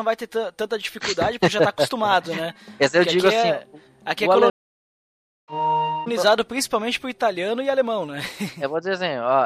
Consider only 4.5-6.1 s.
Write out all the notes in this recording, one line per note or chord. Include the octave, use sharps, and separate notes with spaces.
D#3 A#5